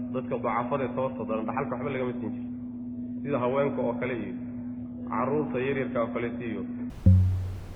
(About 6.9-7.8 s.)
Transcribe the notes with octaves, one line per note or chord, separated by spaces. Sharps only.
F#2